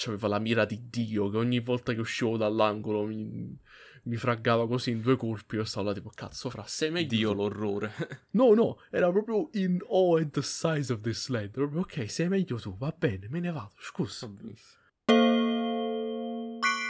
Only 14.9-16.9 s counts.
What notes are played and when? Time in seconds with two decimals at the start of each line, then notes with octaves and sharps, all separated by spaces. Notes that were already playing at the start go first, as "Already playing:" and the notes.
15.09 A#3 A4 C5 F5 G7
16.63 C#6 D6 F#6 B6 C7 D7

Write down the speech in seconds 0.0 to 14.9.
aveva la mira di Dio, che ogni volta che uscivo dall'angolo mi mi fraggava così in due colpi. Io stavo là tipo, cazzo, fra, sei meglio. Dio l'orrore. no, no, era proprio in awe at the size of this land. Proprio, ok, sei meglio tu, va bene, me ne vado, scusa.